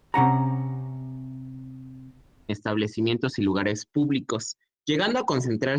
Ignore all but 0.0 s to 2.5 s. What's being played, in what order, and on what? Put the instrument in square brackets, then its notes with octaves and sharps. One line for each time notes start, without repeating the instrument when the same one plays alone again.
[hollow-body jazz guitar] C3 C#4 F#5 A#5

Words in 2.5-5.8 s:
establecimientos y lugares públicos, llegando a concentrar